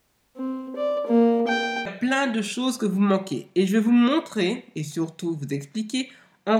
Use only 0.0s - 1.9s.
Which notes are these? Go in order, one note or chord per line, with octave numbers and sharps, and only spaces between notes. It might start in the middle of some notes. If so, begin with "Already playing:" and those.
C4
D5
A#3
G5